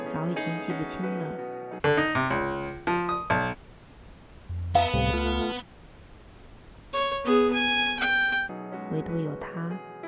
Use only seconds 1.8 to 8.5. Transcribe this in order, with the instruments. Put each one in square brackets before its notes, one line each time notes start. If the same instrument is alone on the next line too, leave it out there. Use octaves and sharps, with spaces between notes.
[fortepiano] D3
D#4
C3
C#2
F3
D#6
B1
[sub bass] F2
[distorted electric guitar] B3 [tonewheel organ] B4 E5 A#5 [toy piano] F5 A5
[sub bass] C#2 [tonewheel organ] A2 C3 G3
[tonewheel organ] A3 F4
[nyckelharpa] C#5
B3 G#4
G#5
G5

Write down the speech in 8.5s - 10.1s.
唯独有他，